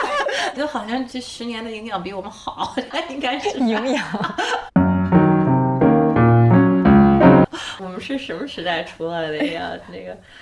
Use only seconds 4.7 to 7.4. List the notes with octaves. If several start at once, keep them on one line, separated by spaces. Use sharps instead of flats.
F#2
D#3 F#3
C3
D#3 A#3 C#4
A#2
F#3 C#4
C#2
C#3 F#3 C4 D#4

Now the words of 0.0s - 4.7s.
就好像这十年的营养比我们好，应该是营养。